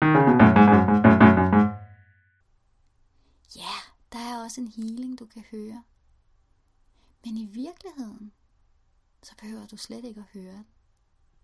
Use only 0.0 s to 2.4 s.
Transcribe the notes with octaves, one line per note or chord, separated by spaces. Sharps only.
D#3
C#3
B2
F#2 A2
G#2
G#2
F#2
G#2
F#2 A2
F#2 A2
F#2
G#2